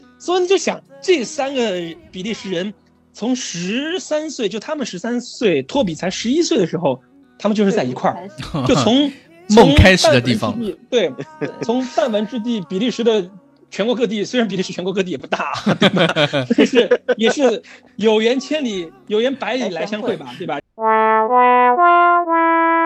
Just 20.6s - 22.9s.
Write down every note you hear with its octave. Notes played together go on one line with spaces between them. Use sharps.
A3
B3
F4
E4